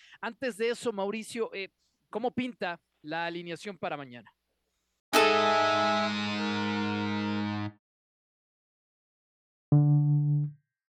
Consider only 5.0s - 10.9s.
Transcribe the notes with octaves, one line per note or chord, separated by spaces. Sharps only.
G#2 G#3 D#4 G#4 A4 E5 G#5
A#4
D3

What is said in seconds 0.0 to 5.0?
Antes de eso, Mauricio, eh, ¿cómo pinta la alineación para mañana?